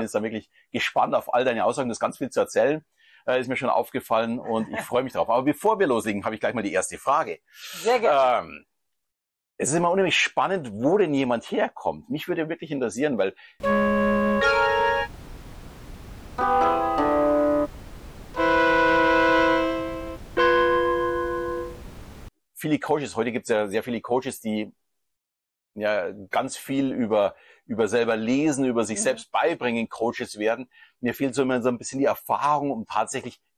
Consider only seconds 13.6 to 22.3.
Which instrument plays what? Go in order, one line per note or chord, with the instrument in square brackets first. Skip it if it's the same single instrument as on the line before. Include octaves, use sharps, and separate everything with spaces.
[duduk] G#3 [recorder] C#5
[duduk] A4 [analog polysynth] A#4 G#5 F6
[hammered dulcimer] B3 G4
E4 G#4 C5
D3
[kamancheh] E4 C5 [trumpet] B4
[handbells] F4 B4 C6 G#6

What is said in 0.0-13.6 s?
bin jetzt da wirklich gespannt auf all deine Aussagen, das ganz viel zu erzählen. Äh, ist mir schon aufgefallen und ich freue mich drauf. Aber bevor wir loslegen, habe ich gleich mal die erste Frage. Sehr gerne. Ähm, es ist immer unheimlich spannend, wo denn jemand herkommt. Mich würde wirklich interessieren, weil